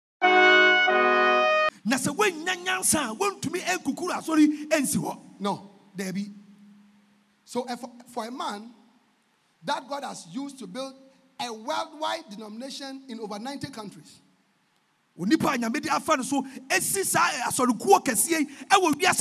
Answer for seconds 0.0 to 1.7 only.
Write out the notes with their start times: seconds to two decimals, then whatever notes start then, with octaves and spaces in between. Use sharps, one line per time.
0.21 G#3 D#4 F#4 F#5
0.87 G#3 B3 F#4 D#5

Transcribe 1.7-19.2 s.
na sɛ woannya nyansa a wontumi ankukuru asɔre ansi hɔ No. daabi So, eh, if- for a man that God has used to build a worldwide denomination in over 90 countries, onipa a nyame de afa no so asi saa eh, asɔrekuo kɛseɛ yi ɛwɔ wiase